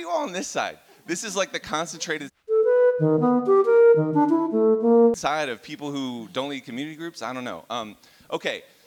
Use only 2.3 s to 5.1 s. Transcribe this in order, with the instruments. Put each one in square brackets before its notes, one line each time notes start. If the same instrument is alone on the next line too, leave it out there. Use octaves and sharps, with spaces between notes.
[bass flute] A4
B4
D#3
B3
G4
A#4
D#3
D4
E4
A3
A#3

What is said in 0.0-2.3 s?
you all on this side? This is like the concentrated